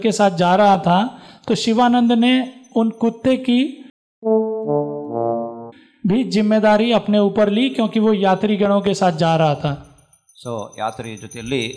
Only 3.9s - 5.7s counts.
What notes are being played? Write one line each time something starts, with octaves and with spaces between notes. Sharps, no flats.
A3
D3
A#2